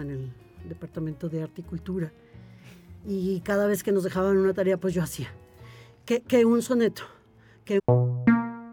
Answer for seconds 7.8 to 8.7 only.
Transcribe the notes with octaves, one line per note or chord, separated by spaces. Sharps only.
B2
A#3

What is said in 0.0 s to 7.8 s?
en el Departamento de Arte y Cultura. Y cada vez que nos dejaban una tarea, pues yo hacía que, un soneto, que